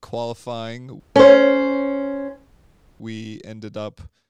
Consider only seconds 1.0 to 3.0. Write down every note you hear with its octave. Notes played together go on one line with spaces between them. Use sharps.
C#4 C5